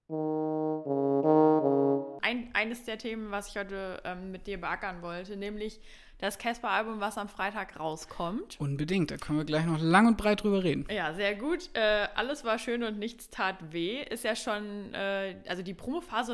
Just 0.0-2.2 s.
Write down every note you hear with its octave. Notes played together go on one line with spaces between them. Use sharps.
D#3
C#3
D#3
C#3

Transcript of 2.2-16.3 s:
ein, eines der Themen, was ich heute ähm, mit dir beackern wollte, nämlich das Casper-Album, was am Freitag rauskommt. Unbedingt, da können wir gleich noch lang und breit drüber reden. Ja, sehr gut. Äh, alles war schön und nichts tat weh. Ist ja schon, äh, also die Promophase